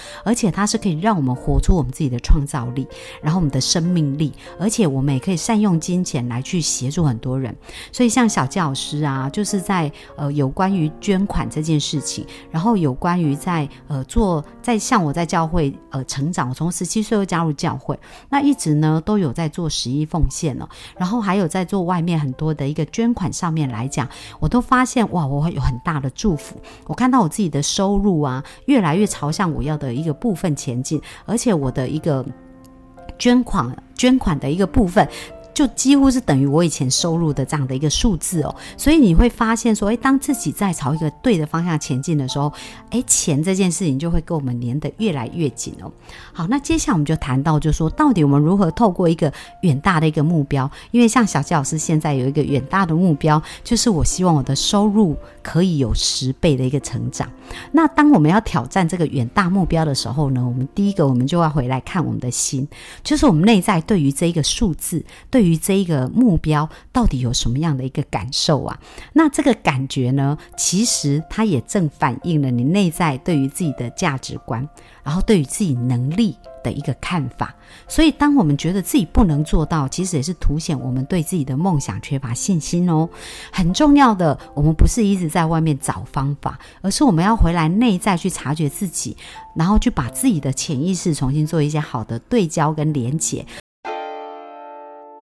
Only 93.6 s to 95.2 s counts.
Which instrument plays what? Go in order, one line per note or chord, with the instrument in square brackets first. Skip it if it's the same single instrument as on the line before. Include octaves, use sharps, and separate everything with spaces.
[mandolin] D4 F4 A4 [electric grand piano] D#5 F5 G5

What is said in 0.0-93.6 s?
而且它是可以让我们活出我们自己的创造力，然后我们的生命力，而且我们也可以善用金钱来去协助很多人。所以像小教师啊，就是在呃有关于捐款这件事情，然后有关于在呃做在像我在教会呃成长，我从十七岁就加入教会，那一直呢都有在做十亿奉献哦，然后还有在做外面很多的一个捐款上面来讲。我都发现哇，我会有很大的祝福。我看到我自己的收入啊，越来越朝向我要的一个部分前进，而且我的一个捐款捐款的一个部分。就几乎是等于我以前收入的这样的一个数字哦，所以你会发现说，诶，当自己在朝一个对的方向前进的时候，诶，钱这件事情就会跟我们连得越来越紧哦。好，那接下来我们就谈到，就是说到底我们如何透过一个远大的一个目标，因为像小纪老师现在有一个远大的目标，就是我希望我的收入可以有十倍的一个成长。那当我们要挑战这个远大目标的时候呢，我们第一个我们就要回来看我们的心，就是我们内在对于这一个数字对。于这一个目标到底有什么样的一个感受啊？那这个感觉呢，其实它也正反映了你内在对于自己的价值观，然后对于自己能力的一个看法。所以，当我们觉得自己不能做到，其实也是凸显我们对自己的梦想缺乏信心哦。很重要的，我们不是一直在外面找方法，而是我们要回来内在去察觉自己，然后去把自己的潜意识重新做一些好的对焦跟连接，